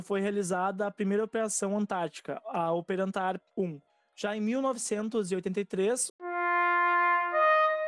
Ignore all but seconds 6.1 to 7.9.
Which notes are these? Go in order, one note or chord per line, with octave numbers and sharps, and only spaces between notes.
F4
D#5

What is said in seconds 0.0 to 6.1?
foi realizada a primeira Operação Antártica, a Operantar 1. Já em 1983,